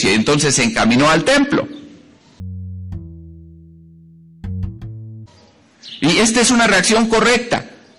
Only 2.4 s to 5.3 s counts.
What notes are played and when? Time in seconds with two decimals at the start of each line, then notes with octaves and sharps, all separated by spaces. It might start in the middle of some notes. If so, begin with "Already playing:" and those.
Already playing: F#2
2.92 E2
4.44 F#2
4.63 A2
4.81 A2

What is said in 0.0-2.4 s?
Y entonces se encaminó al templo.